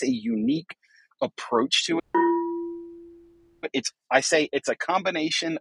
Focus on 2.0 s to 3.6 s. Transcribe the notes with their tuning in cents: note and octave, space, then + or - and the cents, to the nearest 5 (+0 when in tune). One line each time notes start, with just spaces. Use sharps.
F4 -45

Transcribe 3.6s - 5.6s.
it. It's I say it's a combination